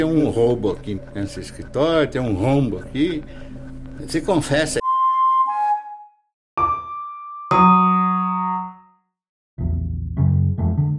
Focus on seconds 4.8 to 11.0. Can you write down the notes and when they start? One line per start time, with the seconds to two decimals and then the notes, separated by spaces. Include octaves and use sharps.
4.82 C6
5.47 G#5
6.57 D6
7.51 F#3 D#6
9.58 A#1 E2
10.17 F#2 C#3
10.58 F2 E3 G#3 A3
10.77 D3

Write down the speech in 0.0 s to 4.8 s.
um roubo aqui nesse escritório, tem um rombo aqui. Você confessa,